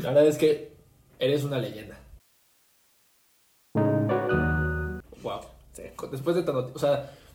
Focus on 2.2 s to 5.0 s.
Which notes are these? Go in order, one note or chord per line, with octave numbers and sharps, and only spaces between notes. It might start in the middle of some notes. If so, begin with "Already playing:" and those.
A2 C#3 G#3 D#4
F#4 B4 C#5 D5
D#2 F#3 D#6 F#6